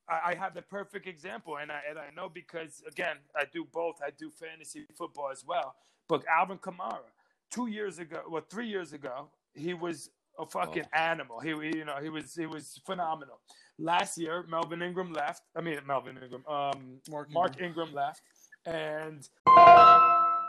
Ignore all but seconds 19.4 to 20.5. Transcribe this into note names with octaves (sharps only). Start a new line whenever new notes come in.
C6
F5
F5
E6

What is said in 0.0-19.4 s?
I, I have the perfect example, and I and I know because again, I do both. I do fantasy football as well. But Alvin Kamara, two years ago, well, three years ago, he was a fucking animal. He, he- you know, he was he was phenomenal. Last year, Melvin Ingram left. I mean, Melvin Ingram, um, Mark Mark, Ingram. Ingram. left, and